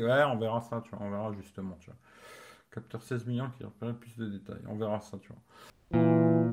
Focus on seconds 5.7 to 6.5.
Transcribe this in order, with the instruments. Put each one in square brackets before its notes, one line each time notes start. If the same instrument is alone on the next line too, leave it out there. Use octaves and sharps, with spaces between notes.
[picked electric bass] A#2 [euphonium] E3